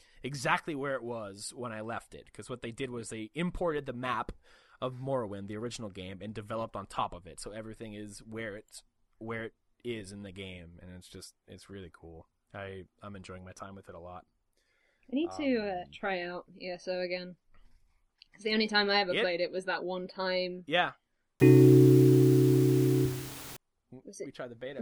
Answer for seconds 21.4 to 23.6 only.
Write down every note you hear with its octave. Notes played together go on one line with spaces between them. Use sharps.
C3 C#4 D#4 F#4 A4